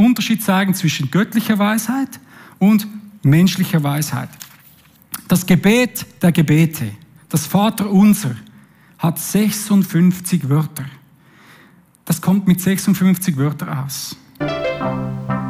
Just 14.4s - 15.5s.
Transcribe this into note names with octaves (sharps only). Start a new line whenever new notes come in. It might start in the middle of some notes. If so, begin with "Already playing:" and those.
Already playing: E2 D3 G3 D4 F4 D5
E5
C5
C3 G3 C4
C3 G3 C4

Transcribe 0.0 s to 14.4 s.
Unterschied zeigen zwischen göttlicher Weisheit und menschlicher Weisheit. Das Gebet der Gebete, das Vaterunser, hat 56 Wörter. Das kommt mit 56 Wörtern aus.